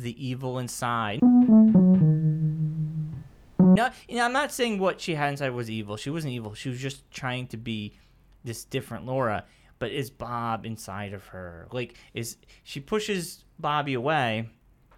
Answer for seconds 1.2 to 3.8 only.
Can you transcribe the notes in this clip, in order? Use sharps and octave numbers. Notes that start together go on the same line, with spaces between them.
B3
A3
F#3
D#3
F#3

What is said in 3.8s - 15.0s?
No, you know, I'm not saying what she had inside was evil. She wasn't evil. She was just trying to be this different Laura. But is Bob inside of her? Like, is she pushes Bobby away,